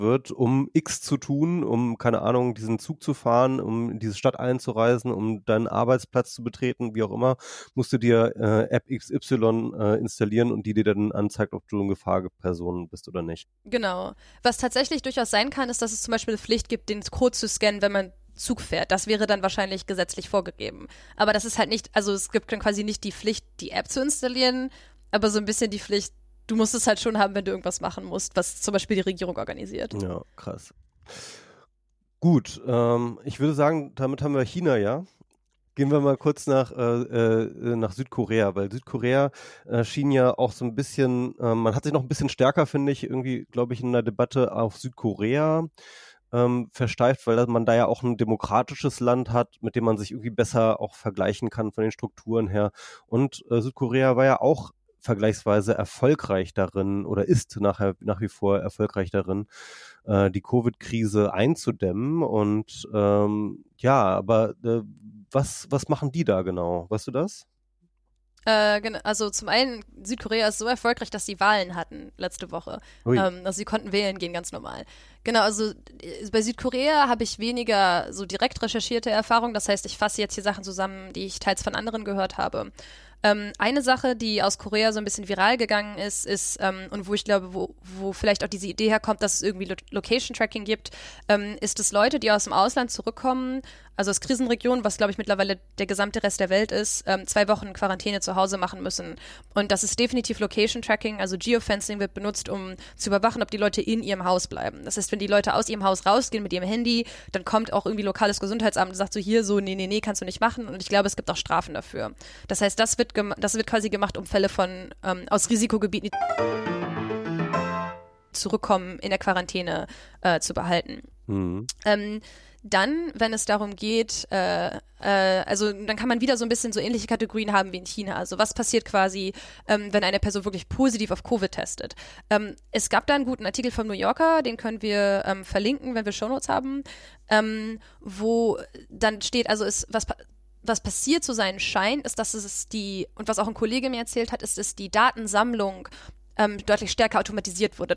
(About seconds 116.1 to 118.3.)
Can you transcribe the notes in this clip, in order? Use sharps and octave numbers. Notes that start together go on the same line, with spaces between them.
G5
F5
E5
A2 A#4 D5
A3
F3
A1
A2
A3
E3
A#1
F2 C5 E5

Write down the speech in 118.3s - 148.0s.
zurückkommen, in der Quarantäne äh, zu behalten. Mhm. Ähm, dann, wenn es darum geht, äh, äh, also dann kann man wieder so ein bisschen so ähnliche Kategorien haben wie in China. Also was passiert quasi, ähm, wenn eine Person wirklich positiv auf Covid testet? Ähm, es gab da einen guten Artikel vom New Yorker, den können wir ähm, verlinken, wenn wir Shownotes haben, ähm, wo dann steht, also ist was was passiert zu sein scheint, ist, dass es die, und was auch ein Kollege mir erzählt hat, ist, dass die Datensammlung ähm, deutlich stärker automatisiert wurde.